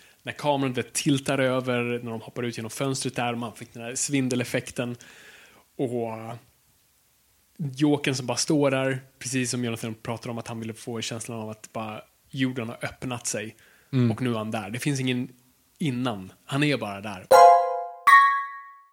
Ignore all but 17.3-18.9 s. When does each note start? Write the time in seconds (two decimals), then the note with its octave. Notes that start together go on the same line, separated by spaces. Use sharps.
17.31 B4 C5 F5 G#5 B5 C6
18.07 C#6 G#6 A#6 B6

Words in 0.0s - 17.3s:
när kameran det tiltar över, när de hoppar ut genom fönstret där, man fick den här svindeleffekten. Och Jokern som bara står där, precis som Jonathan pratar om att han ville få känslan av att bara jorden har öppnat sig. Och nu är han där. Det finns ingen innan. Han är bara där.